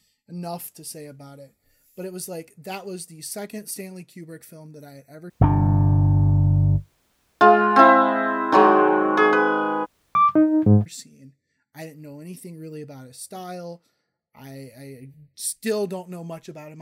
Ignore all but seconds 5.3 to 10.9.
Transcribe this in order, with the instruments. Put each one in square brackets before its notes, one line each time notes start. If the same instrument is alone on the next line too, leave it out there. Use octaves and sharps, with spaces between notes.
[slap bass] G1 G2 C3 D4
[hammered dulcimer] G#3 F4
C4 E4
D#3 F#3 G#3
G#4
B4
[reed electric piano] D6
D#4
G#2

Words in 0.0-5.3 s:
enough to say about it. But it was like that was the second Stanley Kubrick film that I had ever